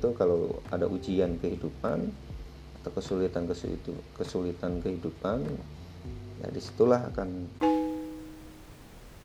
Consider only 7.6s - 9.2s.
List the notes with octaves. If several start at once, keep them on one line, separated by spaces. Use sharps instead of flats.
D#4 B4 G#5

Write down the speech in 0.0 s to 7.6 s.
itu kalau ada ujian kehidupan atau kesulitan kesulitan kehidupan ya di situlah akan